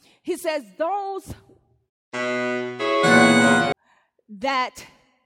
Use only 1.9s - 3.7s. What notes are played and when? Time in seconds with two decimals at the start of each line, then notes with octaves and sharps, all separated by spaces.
2.13 B2
2.80 E4 G#4 C#5
3.03 E2 A#2 F#5
3.41 C#3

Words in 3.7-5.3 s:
that